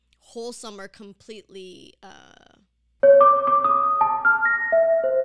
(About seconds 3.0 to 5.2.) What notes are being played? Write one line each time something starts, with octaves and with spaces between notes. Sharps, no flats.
C#5
D6
D6
D#6
A5
F6
A#6
E5
C5